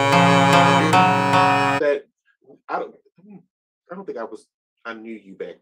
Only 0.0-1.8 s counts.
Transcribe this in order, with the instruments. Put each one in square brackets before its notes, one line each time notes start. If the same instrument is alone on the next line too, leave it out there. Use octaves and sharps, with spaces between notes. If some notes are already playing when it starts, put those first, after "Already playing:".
Already playing: [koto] A#2 [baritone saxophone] C#3
[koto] F3
F3
[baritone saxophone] D#3
[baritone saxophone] C#3 [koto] F#3
[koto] F#3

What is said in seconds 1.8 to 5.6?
that. I don't. I don't think I was. I knew you back